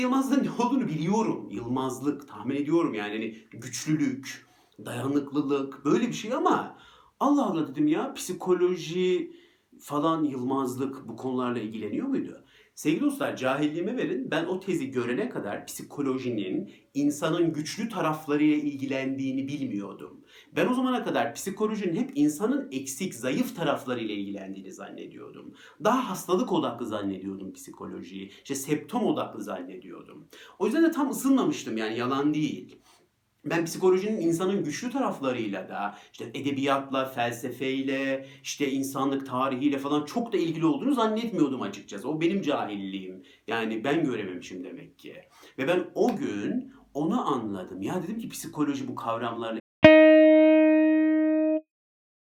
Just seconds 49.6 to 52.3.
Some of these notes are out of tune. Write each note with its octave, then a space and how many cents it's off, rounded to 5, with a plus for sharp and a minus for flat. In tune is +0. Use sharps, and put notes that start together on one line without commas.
D#4 +5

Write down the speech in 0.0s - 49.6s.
yılmazlığın ne olduğunu biliyorum. Yılmazlık tahmin ediyorum yani hani güçlülük, dayanıklılık böyle bir şey ama Allah Allah dedim ya psikoloji falan yılmazlık bu konularla ilgileniyor muydu? Sevgili dostlar cahilliğime verin ben o tezi görene kadar psikolojinin insanın güçlü taraflarıyla ilgilendiğini bilmiyordum. Ben o zamana kadar psikolojinin hep insanın eksik, zayıf taraflarıyla ilgilendiğini zannediyordum. Daha hastalık odaklı zannediyordum psikolojiyi. İşte septom odaklı zannediyordum. O yüzden de tam ısınmamıştım yani yalan değil. Ben psikolojinin insanın güçlü taraflarıyla da işte edebiyatla, felsefeyle, işte insanlık tarihiyle falan çok da ilgili olduğunu zannetmiyordum açıkçası. O benim cahilliğim. Yani ben görememişim demek ki. Ve ben o gün onu anladım. Ya dedim ki psikoloji bu kavramlarla